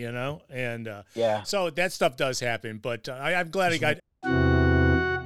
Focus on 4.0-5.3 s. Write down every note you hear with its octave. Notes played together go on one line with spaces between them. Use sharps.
E2 C3 E3 F#4 F#5